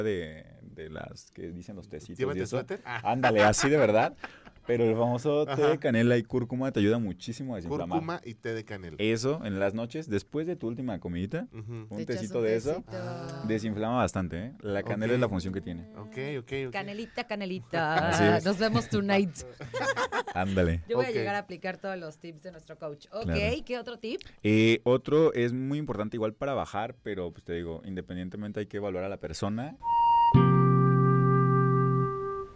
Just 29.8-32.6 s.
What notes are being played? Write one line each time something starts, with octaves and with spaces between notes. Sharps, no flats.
A#5
C3 F3 A#3 G4